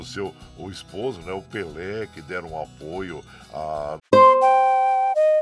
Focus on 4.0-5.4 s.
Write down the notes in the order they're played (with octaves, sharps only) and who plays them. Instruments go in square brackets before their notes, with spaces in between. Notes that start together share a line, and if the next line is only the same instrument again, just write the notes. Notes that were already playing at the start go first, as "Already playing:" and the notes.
[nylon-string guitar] C5 [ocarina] C6
[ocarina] G5
D#5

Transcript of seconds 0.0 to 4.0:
o seu o esposo, né, o Pelé, que deram um apoio à